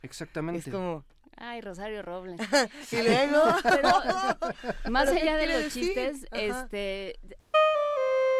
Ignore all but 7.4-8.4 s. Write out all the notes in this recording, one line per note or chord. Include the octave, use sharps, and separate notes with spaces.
D#5
D5
C5